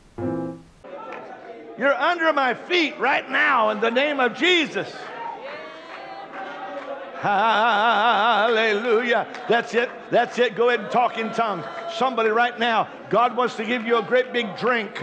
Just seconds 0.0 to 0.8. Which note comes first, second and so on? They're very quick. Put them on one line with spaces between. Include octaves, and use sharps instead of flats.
A#2 C4 E3